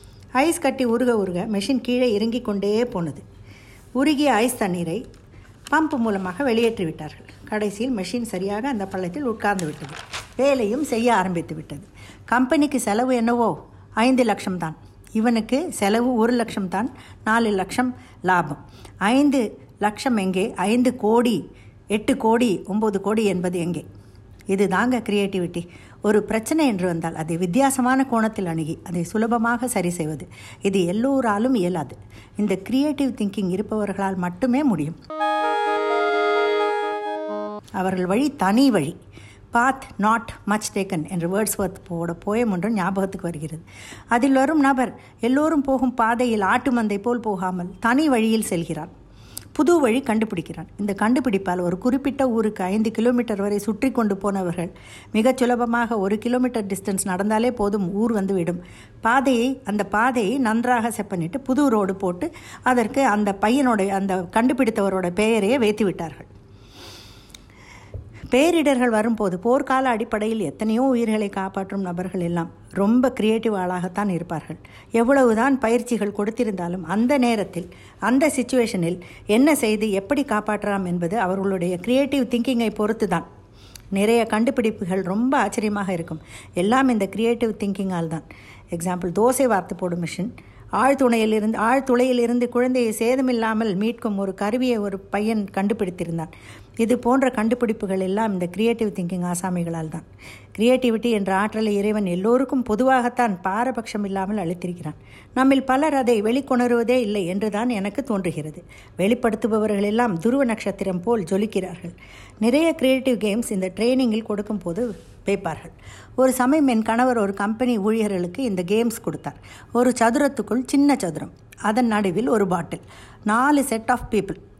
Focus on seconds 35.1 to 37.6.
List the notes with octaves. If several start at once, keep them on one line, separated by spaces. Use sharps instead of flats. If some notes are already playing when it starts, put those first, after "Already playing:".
Already playing: D#4
G#5
G#4 A#4
D#4
F5
D#4
A#4
G#5
D#4
D#4
G#3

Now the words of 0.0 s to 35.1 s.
ஐஸ் கட்டி உருக உருக மெஷின் கீழே இறங்கிக் கொண்டே போனது. உருகிய ஐஸ் தண்ணீரை பம்ப் மூலமாக வெளியேற்றி விட்டார்கள். கடைசியில் மெஷின் சரியாக அந்த பள்ளத்தில் உட்கார்ந்து விட்டது. வேலையும் செய்ய ஆரம்பித்து விட்டது. கம்பெனிக்கு செலவு என்னவோ? ஐந்து லட்சம் தான். இவனுக்கு செலவு ஒரு லட்சம் தான். நாலு லட்சம் லாபம். ஐந்து லட்சம் எங்கே? ஐந்து கோடி எட்டு கோடி ஒம்பது கோடி என்பது எங்கே? இது தாங்க கிரியேட்டிவிட்டி ஒரு பிரச்சனை என்று வந்தால் அதை வித்தியாசமான கோணத்தில் அணுகி அதை சுலபமாக சரி செய்வது. இது எல்லோராலும் இயலாது. இந்த கிரியேட்டிவ் திங்கிங் இருப்பவர்களால் மட்டுமே முடியும்.